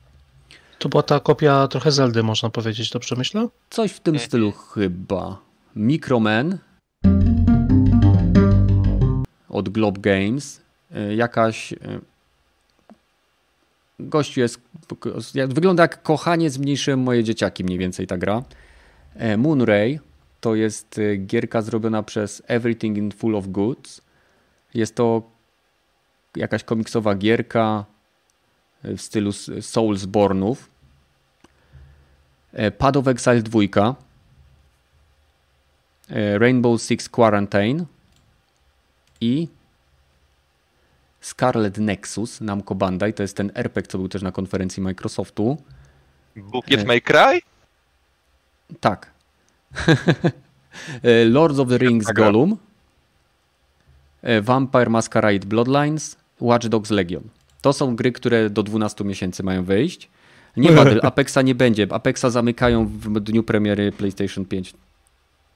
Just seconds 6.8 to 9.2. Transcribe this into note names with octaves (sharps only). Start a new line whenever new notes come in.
F2 G3
F1
A#3
F1
A#3
C3
G2 C4
G1
A#3
G2
F3
G1
G2 G3
G1
G2
G1
C3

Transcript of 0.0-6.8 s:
To była ta kopia trochę Zeldy, można powiedzieć, dobrze myślę? Coś w tym stylu chyba. Microman